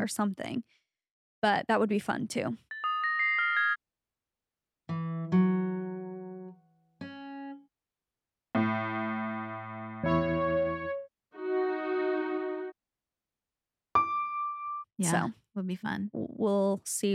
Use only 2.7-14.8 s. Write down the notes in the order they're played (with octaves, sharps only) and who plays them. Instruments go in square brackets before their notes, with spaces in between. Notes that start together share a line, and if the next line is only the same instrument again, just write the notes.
[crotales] A6
D#6
A#6
C7
F6
G#6
[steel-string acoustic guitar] E3
F#3
C#4
[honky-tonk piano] A2
[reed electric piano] E2 E4 [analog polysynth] C#5
[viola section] D#4 F#4
[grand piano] D6